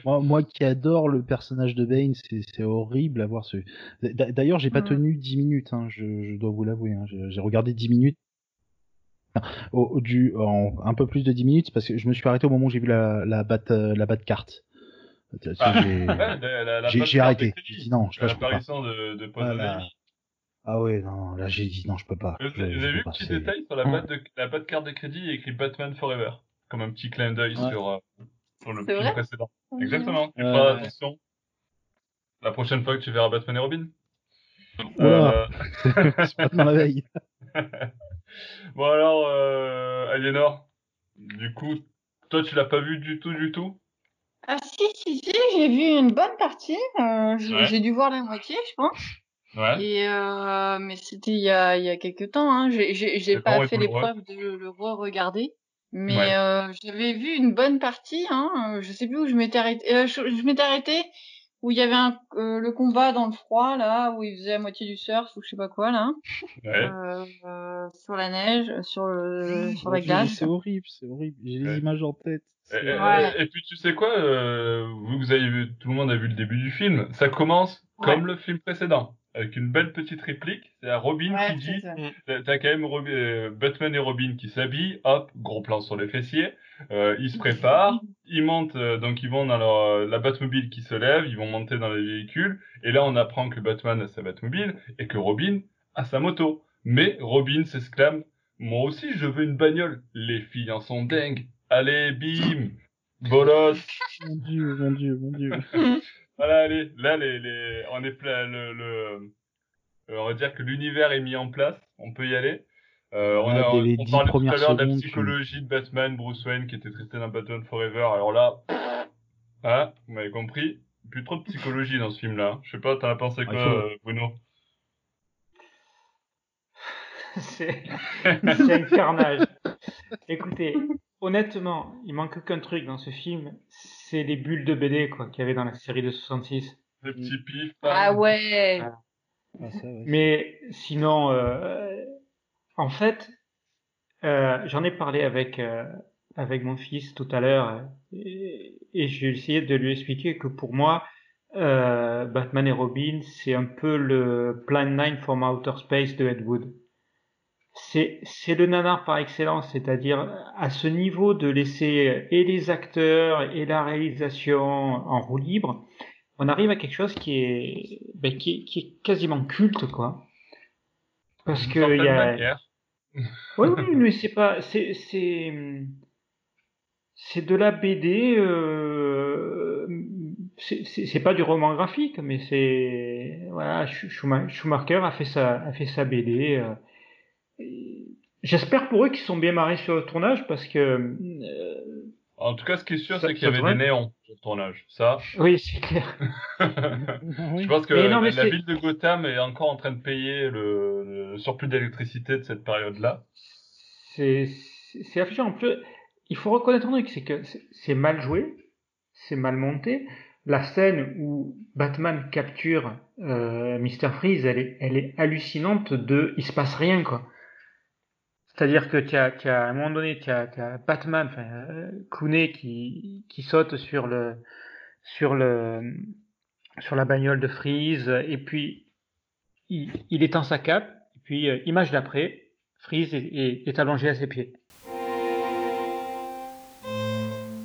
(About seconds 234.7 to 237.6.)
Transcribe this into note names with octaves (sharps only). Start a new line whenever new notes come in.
B3 C4 F4 A#4
A2 C5